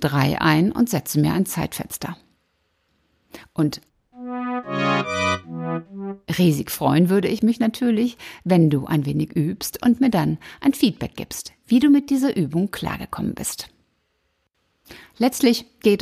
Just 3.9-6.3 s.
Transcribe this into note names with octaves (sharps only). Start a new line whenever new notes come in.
B3
C#3 G3 C#4 F4 C#5 D#5
F#2 B4 D#5 D6
E3 B3
G3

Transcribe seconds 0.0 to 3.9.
3 ein und setze mir ein Zeitfenster. Und